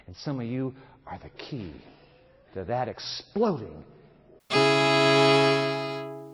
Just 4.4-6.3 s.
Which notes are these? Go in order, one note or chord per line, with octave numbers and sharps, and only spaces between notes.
C#3 E4 G#4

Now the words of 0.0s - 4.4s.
And some of you are the key to that exploding